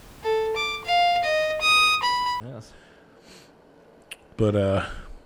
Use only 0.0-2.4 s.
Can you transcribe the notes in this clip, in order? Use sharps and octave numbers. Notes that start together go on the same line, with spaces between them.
A4
D6
F5
D#5
D#6
B5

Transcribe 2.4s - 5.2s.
Yes. But uh,